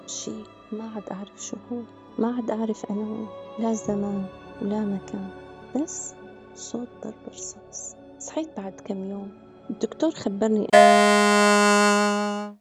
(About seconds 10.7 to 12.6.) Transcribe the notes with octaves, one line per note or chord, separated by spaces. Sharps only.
G#3 D#5 F5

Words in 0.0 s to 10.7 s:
بشي ما عاد أعرف شو هو ما عاد أعرف أنا لا زمان ولا مكان. بس صوت ضرب رصاص. صحيت بعد كم يوم. الدكتور خبرني